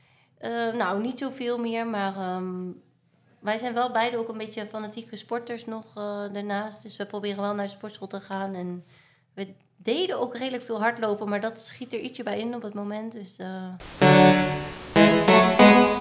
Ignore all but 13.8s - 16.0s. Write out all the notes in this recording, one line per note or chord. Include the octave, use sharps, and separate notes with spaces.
D3 F#3
E3 G#3
F#3 A3
G#3 B3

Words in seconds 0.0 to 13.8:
Uh, nou, niet zoveel meer, maar um, wij zijn wel beide ook een beetje fanatieke sporters nog daarnaast. Dus we proberen wel naar de sportschool te gaan. En we deden ook redelijk veel hardlopen, maar dat schiet er ietsje bij in op het moment. Dus,